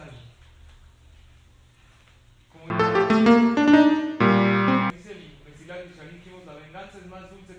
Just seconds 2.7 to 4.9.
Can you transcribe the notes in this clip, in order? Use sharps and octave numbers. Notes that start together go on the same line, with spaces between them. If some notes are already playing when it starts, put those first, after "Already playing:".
Already playing: A2 F3 A3
A4
G4
A3
A#3
D4
D4
D#4
A#2 G3
C4